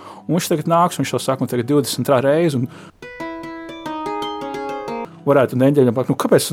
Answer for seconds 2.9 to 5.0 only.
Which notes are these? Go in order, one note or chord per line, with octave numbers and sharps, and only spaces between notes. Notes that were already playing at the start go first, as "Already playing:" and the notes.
B4
E4
E4
D5
D#4
G#4
C6
C#4
G#4
C5
A#3